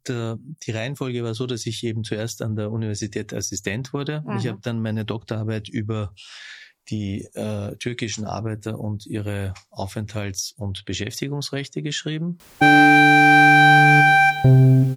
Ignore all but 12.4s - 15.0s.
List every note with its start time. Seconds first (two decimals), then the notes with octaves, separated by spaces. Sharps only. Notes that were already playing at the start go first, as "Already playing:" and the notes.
12.61 D3 G5
14.44 C3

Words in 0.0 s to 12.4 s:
der, die Reihenfolge war so, dass ich eben zuerst an der Universität Assistent wurde. Mhm. Ich habe dann meine Doktorarbeit über die äh, türkischen Arbeiter und ihre Aufenthalts- und Beschäftigungsrechte geschrieben